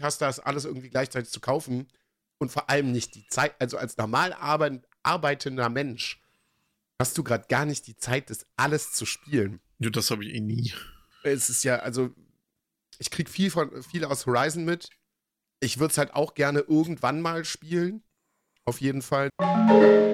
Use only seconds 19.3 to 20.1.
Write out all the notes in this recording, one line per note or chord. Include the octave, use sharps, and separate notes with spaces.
F3 D5 G#5
A3
G#4 A4 C5 D5 G#5 A#5
D#4 G#4 A4 D5 D#5
D#4